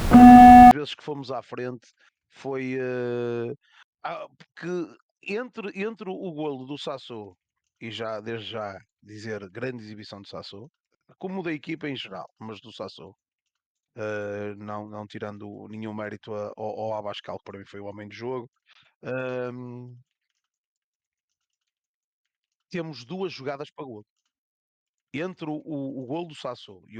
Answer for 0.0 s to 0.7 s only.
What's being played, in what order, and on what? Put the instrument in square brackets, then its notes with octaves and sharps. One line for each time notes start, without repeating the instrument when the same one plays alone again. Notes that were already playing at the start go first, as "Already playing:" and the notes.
[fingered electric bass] B3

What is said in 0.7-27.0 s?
vezes que fomos à frente foi. Ah, porque entre, entre o golo do Sassou e já, desde já, dizer grande exibição do Sassou, como da equipa em geral, mas do Sassou, uh, não, não tirando nenhum mérito a, ao, ao Abascal, que para mim foi o homem de jogo. Uh, temos duas jogadas para golo. Entre o, o, o golo do Sassou e